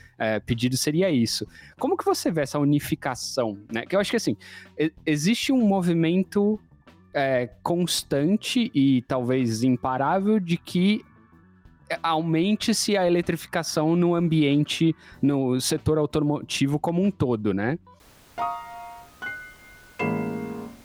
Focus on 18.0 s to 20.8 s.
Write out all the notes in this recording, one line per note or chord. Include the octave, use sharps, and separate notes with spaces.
F5 A#5 C#6 D#6
F#6 C7
A1 G#3 A#3 B5 C7 E7